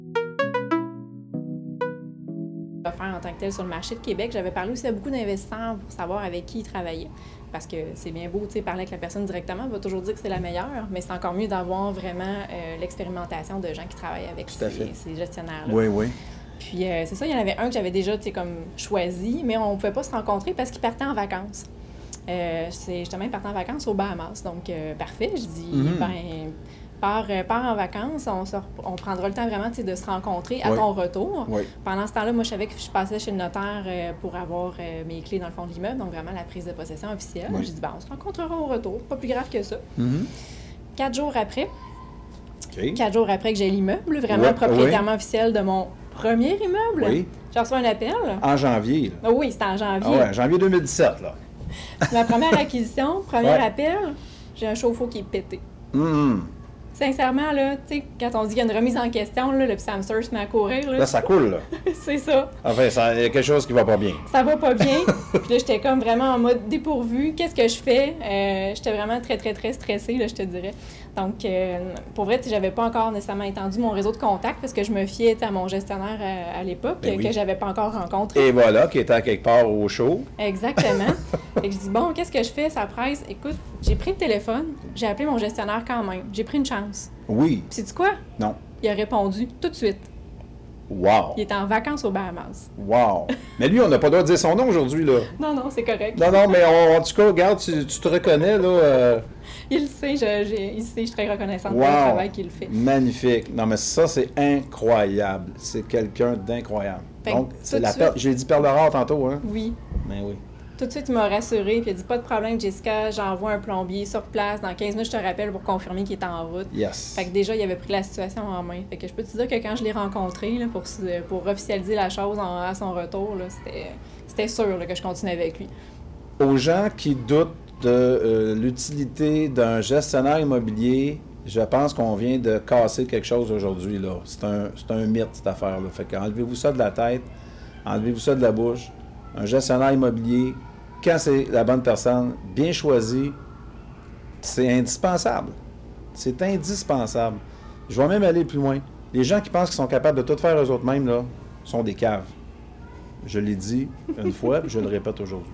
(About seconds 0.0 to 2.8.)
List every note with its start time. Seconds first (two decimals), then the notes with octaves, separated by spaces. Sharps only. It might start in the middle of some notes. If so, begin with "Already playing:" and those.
Already playing: E3 B3 F#4
0.15 A#4
0.39 B2 G#3 C#4 C#5
0.54 B4
0.71 E4
1.34 D#3 F#3 B3 D#4
1.81 B4
2.28 E3 G#3 C#4 E4